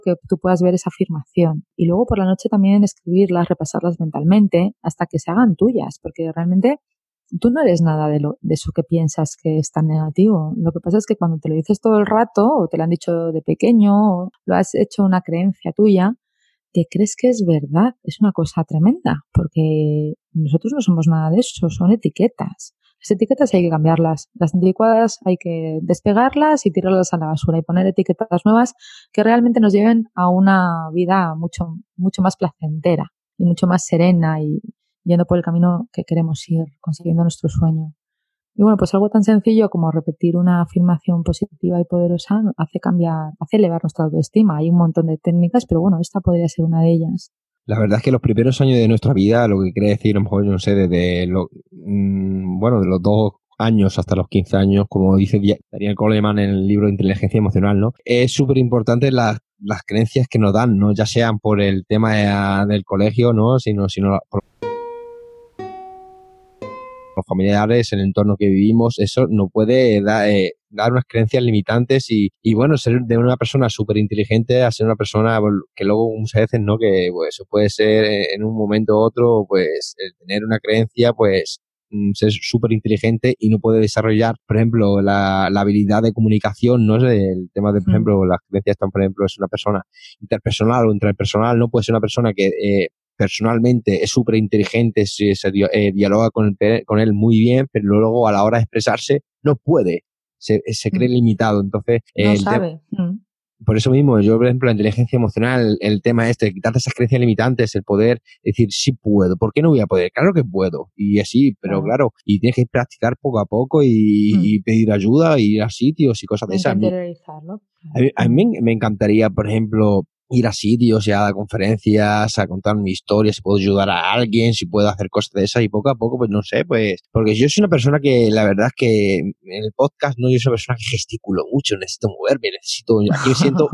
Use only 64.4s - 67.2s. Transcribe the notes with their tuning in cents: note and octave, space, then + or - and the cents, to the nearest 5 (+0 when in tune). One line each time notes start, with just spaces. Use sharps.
A#4 +30
F#4 +30
C5 -30